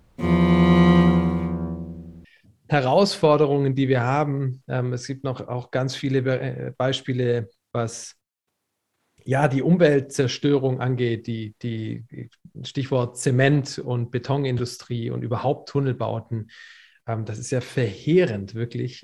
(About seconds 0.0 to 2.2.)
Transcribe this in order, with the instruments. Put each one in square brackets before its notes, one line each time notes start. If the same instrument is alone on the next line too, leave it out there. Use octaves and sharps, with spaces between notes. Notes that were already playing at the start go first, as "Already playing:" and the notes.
[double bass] E2 [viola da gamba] F3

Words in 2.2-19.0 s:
Herausforderungen, die wir haben. Ähm, es gibt noch auch ganz viele Be Beispiele, was ja, die Umweltzerstörung angeht, die, die Stichwort Zement und Betonindustrie und überhaupt Tunnelbauten, ähm, das ist ja verheerend, wirklich.